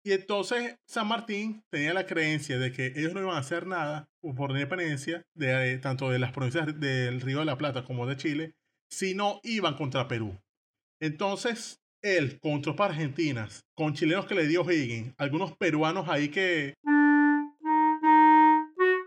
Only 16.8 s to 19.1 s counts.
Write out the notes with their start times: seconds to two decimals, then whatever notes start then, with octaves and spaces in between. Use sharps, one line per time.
16.87 D4
17.63 D#4
18.03 D#4
18.79 F#4